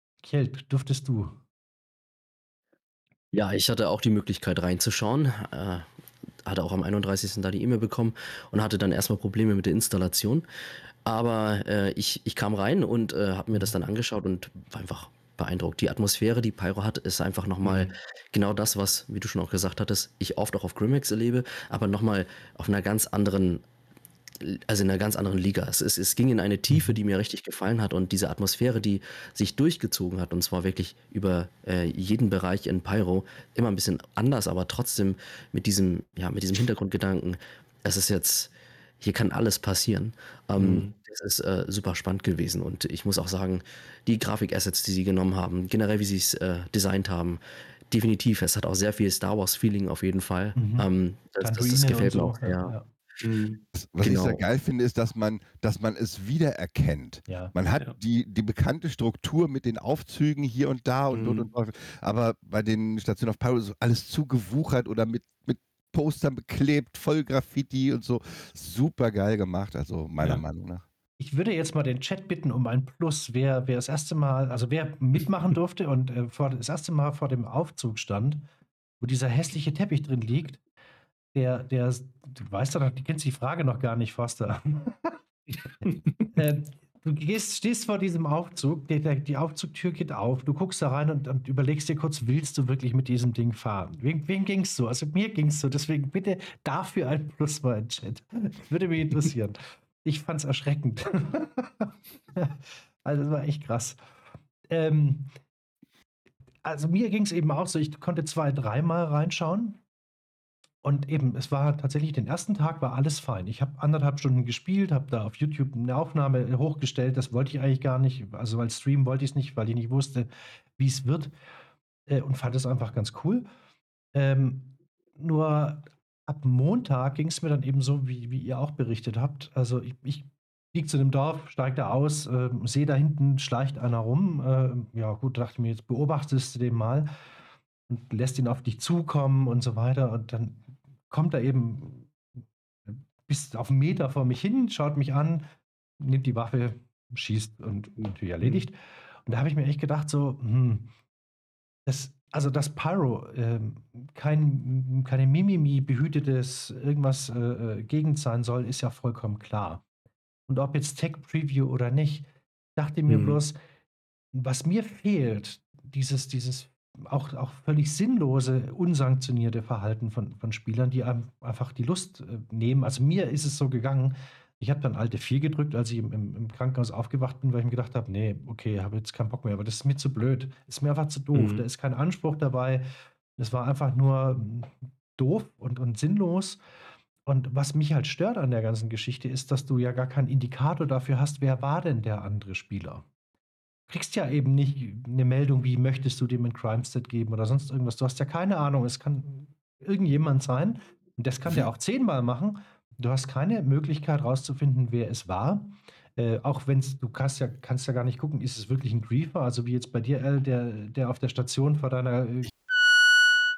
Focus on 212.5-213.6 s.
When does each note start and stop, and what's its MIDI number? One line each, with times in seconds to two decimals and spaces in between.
212.71 213.54 90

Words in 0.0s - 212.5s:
Kjeld, durftest du? Ja, ich hatte auch die Möglichkeit reinzuschauen. Äh, hatte auch am 31. da die E-Mail bekommen und hatte dann erstmal Probleme mit der Installation. Aber äh, ich, ich kam rein und äh, habe mir das dann angeschaut und war einfach beeindruckt. Die Atmosphäre, die Pyro hat, ist einfach nochmal mhm. genau das, was, wie du schon auch gesagt hattest, ich oft auch auf Grimmex erlebe, aber nochmal auf einer ganz anderen also in einer ganz anderen Liga. Es, es, es ging in eine Tiefe, die mir richtig gefallen hat und diese Atmosphäre, die sich durchgezogen hat und zwar wirklich über äh, jeden Bereich in Pyro, immer ein bisschen anders, aber trotzdem mit diesem, ja, mit diesem Hintergrundgedanken, es ist jetzt, hier kann alles passieren. Ähm, mhm. Das ist äh, super spannend gewesen und ich muss auch sagen, die Grafik-Assets, die sie genommen haben, generell wie sie es äh, designt haben, definitiv, es hat auch sehr viel Star Wars-Feeling auf jeden Fall. Mhm. Ähm, das, das, das, gefällt mir auch sehr. Ja. Mhm. Was genau. ich sehr geil finde, ist, dass man, dass man es wiedererkennt. Ja. Man hat ja. die, die bekannte Struktur mit den Aufzügen hier und da und, mhm. und, und, aber bei den Stationen auf Pyro ist alles zugewuchert oder mit, mit Postern beklebt, voll Graffiti und so. Super geil gemacht, also meiner ja. Meinung nach. Ich würde jetzt mal den Chat bitten um ein Plus, wer, wer das erste Mal, also wer mitmachen durfte und äh, vor, das erste Mal vor dem Aufzug stand, wo dieser hässliche Teppich drin liegt der, der, du weißt doch, du kennst die Frage noch gar nicht, Foster. äh, du gehst, stehst vor diesem Aufzug, der, der, die Aufzugtür geht auf, du guckst da rein und, und, überlegst dir kurz, willst du wirklich mit diesem Ding fahren? Wem, wem ging es so? Also mir ging es so, deswegen bitte dafür ein Plus mal im Chat. Würde mich interessieren. Ich fand es erschreckend. also das war echt krass. Ähm, also mir ging es eben auch so, ich konnte zwei, dreimal reinschauen und eben, es war tatsächlich den ersten Tag war alles fein. Ich habe anderthalb Stunden gespielt, habe da auf YouTube eine Aufnahme hochgestellt. Das wollte ich eigentlich gar nicht. Also als Stream wollte ich es nicht, weil ich nicht wusste, wie es wird. Äh, und fand es einfach ganz cool. Ähm, nur ab Montag ging es mir dann eben so, wie, wie ihr auch berichtet habt. Also ich, ich biege zu dem Dorf, steige da aus, äh, sehe da hinten schleicht einer rum. Äh, ja gut, dachte ich mir, jetzt beobachtest du den mal und lässt ihn auf dich zukommen und so weiter. Und dann kommt er eben bis auf einen Meter vor mich hin, schaut mich an, nimmt die Waffe, schießt und natürlich erledigt. Und da habe ich mir echt gedacht, so, hm, das, also dass Pyro äh, kein, keine Mimimi behütetes irgendwas äh, äh, Gegend sein soll, ist ja vollkommen klar. Und ob jetzt Tech Preview oder nicht, dachte mir mhm. bloß, was mir fehlt, dieses, dieses auch, auch völlig sinnlose, unsanktionierte Verhalten von, von Spielern, die einem einfach die Lust äh, nehmen. Also mir ist es so gegangen, ich habe dann alte 4 gedrückt, als ich im, im, Krankenhaus aufgewacht bin, weil ich mir gedacht habe, nee, okay, habe jetzt keinen Bock mehr, aber das ist mir zu blöd, ist mir einfach zu doof, mhm. da ist kein Anspruch dabei. Es war einfach nur hm, doof und, und sinnlos. Und was mich halt stört an der ganzen Geschichte ist, dass du ja gar keinen Indikator dafür hast, wer war denn der andere Spieler kriegst ja eben nicht eine Meldung, wie möchtest du dem in Crimestead geben oder sonst irgendwas. Du hast ja keine Ahnung. Es kann irgendjemand sein. Und das kann der auch zehnmal machen. Du hast keine Möglichkeit rauszufinden, wer es war. Äh, auch wenn du kannst ja, kannst ja gar nicht gucken, ist es wirklich ein Griefer, also wie jetzt bei dir, Al, der, der auf der Station vor deiner äh,